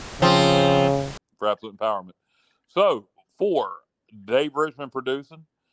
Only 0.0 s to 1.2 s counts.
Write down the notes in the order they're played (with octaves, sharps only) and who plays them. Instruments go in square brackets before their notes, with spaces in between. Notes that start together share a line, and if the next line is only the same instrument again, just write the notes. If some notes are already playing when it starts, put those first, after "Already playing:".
[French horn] C#3 [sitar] F3 C4